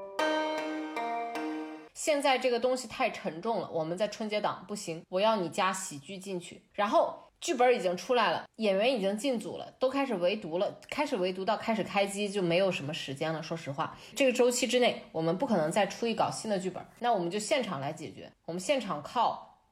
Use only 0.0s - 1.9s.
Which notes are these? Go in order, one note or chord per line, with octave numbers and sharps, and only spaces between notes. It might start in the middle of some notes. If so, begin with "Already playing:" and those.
Already playing: G3
D#3 D#4
D#3
A#3
D#3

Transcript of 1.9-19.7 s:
现在这个东西太沉重了，我们在春节档不行，我要你加喜剧进去。然后剧本已经出来了，演员已经进组了，都开始围读了，开始围读到开始开机就没有什么时间了。说实话，这个周期之内，我们不可能再出一稿新的剧本，那我们就现场来解决，我们现场靠